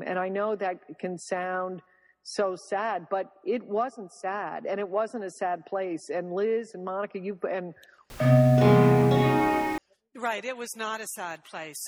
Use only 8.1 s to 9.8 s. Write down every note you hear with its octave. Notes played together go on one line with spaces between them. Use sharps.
C3 B3 D#5
E2 G3 G#3 A#3 B4
C#4 D#4 F#4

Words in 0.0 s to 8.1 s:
And I know that can sound so sad, but it wasn't sad and it wasn't a sad place. And Liz and Monica, you and